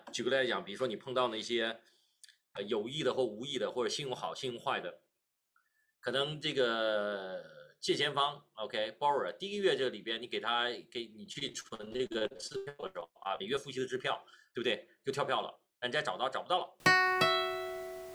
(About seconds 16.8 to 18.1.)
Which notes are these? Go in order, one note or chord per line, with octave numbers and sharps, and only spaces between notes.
F#4
E5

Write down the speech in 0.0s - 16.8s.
举个例来讲，比如说你碰到那些呃有意的或无意的，或者信用好、信用坏的，可能这个 借钱方 OK，borrower 第一个月这里边你给他给你去存这个支票的时候啊，每月付息的支票，对不对？就跳票了，人家找到找不到了，